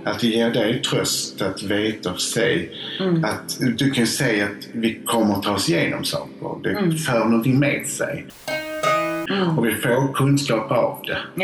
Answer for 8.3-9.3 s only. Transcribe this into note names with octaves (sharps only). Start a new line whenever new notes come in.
D#4
E3 D#5